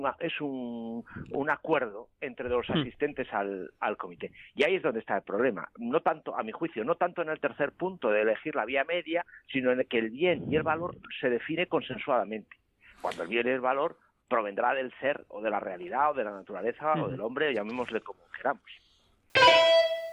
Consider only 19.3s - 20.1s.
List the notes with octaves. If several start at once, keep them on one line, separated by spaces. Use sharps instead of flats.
C5
B5
E5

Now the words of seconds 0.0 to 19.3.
es un, un acuerdo entre los hmm. asistentes al, al comité. Y ahí es donde está el problema. No tanto, a mi juicio, no tanto en el tercer punto de elegir la vía media, sino en el que el bien y el valor se define consensuadamente. Cuando el bien y el valor provendrá del ser o de la realidad o de la naturaleza o del hombre, llamémosle como queramos.